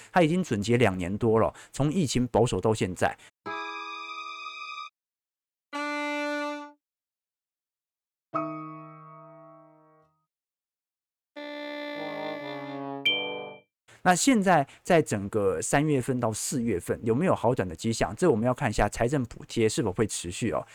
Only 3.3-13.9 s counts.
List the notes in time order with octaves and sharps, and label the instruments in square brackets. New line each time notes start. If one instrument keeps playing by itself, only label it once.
[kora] E4 G#4 [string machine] D6 D#6
[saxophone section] D4
[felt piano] D#3 E5 C#6 D#6
[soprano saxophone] D4
[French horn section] G#2 D#3
C#3
[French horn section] G2 B2 D3 [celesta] D7 G7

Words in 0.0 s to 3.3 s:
它已经准结两年多了，从疫情保守到现在。